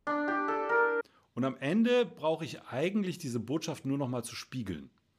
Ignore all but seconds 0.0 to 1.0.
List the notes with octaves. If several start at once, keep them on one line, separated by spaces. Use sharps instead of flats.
D4
G4
A4
A#4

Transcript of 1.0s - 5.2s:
Und am Ende brauche ich eigentlich diese Botschaft nur noch mal zu spiegeln